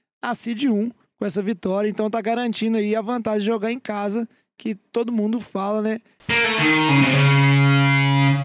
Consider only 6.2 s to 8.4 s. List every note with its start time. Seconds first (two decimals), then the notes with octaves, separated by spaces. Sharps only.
6.29 A#3
6.44 A3
6.58 D#3
6.88 C#3
7.02 C3
7.15 C#3